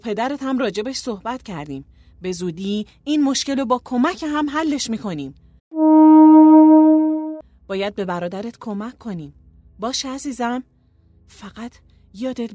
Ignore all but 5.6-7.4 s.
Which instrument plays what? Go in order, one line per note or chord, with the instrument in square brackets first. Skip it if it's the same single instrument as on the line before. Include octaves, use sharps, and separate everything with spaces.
[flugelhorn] D#4